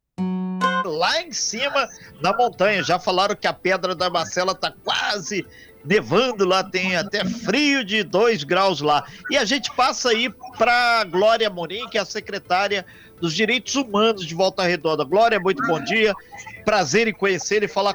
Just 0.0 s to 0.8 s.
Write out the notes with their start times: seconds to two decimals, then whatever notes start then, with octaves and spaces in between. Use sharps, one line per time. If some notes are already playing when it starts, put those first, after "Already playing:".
0.18 F#3
0.61 C5 F#5 C6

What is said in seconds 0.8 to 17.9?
lá em cima na montanha. Já falaram que a Pedra da Marcela tá quase nevando lá, tem até frio de 2 graus lá. E a gente passa aí para Glória Morim, que é a secretária dos Direitos Humanos de Volta Redonda. Glória, muito bom dia. Prazer em conhecer e falar